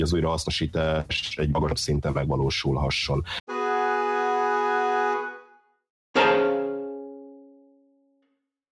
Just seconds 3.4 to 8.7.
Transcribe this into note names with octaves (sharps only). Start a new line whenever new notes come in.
B3 F#4 G#4 B4 G#5
C#4 G#4 C5 F5 A5 A#5